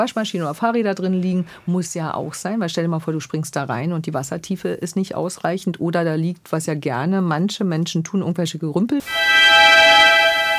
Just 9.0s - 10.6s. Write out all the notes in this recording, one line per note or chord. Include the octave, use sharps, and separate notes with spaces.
E5 G#5 E6 G6 B6 D7